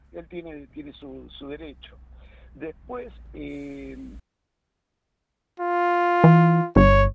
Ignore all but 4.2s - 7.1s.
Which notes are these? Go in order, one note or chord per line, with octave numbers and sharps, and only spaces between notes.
F4
E3
G1 C#5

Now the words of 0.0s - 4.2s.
él tiene, tiene su, su derecho. Después, eh,